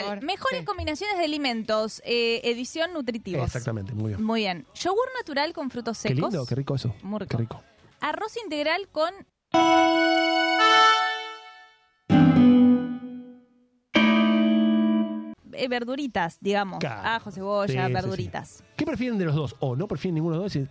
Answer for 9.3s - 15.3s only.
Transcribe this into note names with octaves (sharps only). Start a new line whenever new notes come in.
E4 F#5
A4
E3 B3 C4 D4
B3
A3 D#4 E4 D5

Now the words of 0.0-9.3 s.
favor. Mejores Sí. combinaciones de alimentos. eh, edición nutritivos. Exactamente, muy bien. Muy bien. Yogur natural con frutos Qué secos. lindo, qué rico eso. Muy rico. Qué rico. Arroz integral con